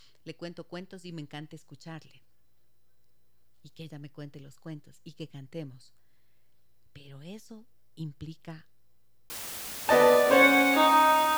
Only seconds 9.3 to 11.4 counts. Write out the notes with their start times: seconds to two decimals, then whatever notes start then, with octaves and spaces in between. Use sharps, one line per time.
9.89 B3 B4 D5 D#5 A5
10.31 C#4 C5 C#5 F#5
10.74 D#4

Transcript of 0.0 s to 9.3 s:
le cuento cuentos y me encanta escucharle. Y que ella me cuente los cuentos y que cantemos. Pero eso implica